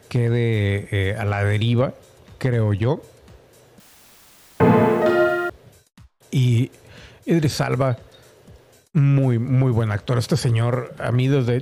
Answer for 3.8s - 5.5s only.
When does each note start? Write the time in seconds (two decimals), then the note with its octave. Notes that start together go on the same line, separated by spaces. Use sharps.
4.60 A#2 F3 G#3 A3 B3
5.02 F4 D#5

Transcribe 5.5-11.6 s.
Y Idris Alba, muy, muy buen actor. Este señor, a mí desde,